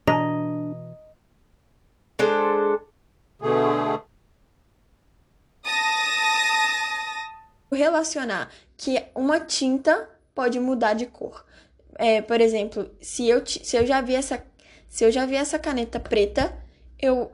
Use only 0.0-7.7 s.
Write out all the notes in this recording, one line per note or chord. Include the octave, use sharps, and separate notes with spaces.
B2 E3 D4 D#5 A#5
G#3 D4 A4 C5
B2 D3 A3 G#4
A5 D#6 A#6